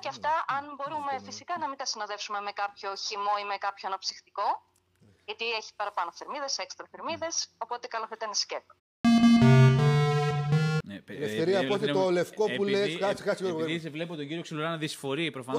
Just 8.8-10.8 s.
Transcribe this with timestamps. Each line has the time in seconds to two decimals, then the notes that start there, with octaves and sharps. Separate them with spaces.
9.05 A#3
9.23 A#3
9.42 C3
9.79 D3
10.52 D#3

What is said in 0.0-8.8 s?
Και ναι. αυτά, αν μπορούμε φυσικά να μην τα συνοδεύσουμε με κάποιο χυμό ή με κάποιο αναψυκτικό. Γιατί έχει παραπάνω θερμίδες, έξτρα θερμίδες, οπότε καλό θα ήταν σκέτο.